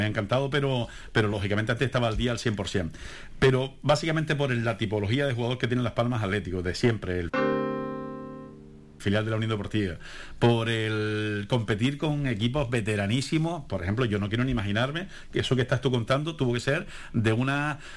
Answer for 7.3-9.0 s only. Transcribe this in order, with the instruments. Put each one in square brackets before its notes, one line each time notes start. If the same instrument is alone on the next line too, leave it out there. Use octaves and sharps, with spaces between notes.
[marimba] D3 A3 D4 G4 A#4 [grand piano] C4